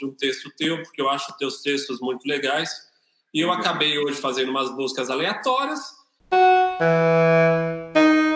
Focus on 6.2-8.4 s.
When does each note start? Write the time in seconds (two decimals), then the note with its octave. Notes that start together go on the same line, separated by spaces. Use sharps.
6.32 F#4
6.81 E3
7.95 D#4